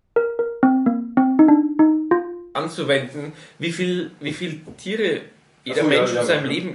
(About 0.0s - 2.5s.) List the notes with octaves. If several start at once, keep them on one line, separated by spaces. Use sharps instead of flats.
A#4
A#4
C4
A#3
C4
D#4
D4
D#4
F4